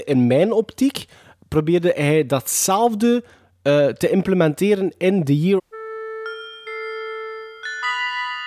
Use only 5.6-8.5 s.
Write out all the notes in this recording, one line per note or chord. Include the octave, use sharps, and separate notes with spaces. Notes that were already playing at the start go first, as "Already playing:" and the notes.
A4
F6
A4 C7
F#6 A6
B5 D#6 B6 F#7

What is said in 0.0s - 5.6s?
in mijn optiek, probeerde hij datzelfde eh, te implementeren in The Year